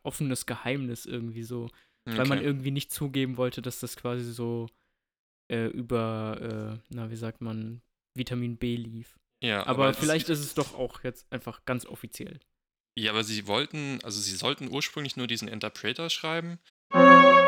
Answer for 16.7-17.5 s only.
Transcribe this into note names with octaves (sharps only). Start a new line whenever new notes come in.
F3 C4 C#5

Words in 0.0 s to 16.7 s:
offenes Geheimnis irgendwie so. Okay. Weil man irgendwie nicht zugeben wollte, dass das quasi so äh, über, äh, na, wie sagt man, Vitamin B lief. Ja. Aber, aber vielleicht ist es doch auch jetzt einfach ganz offiziell. Ja, aber sie wollten, also sie sollten ursprünglich nur diesen Interpreter schreiben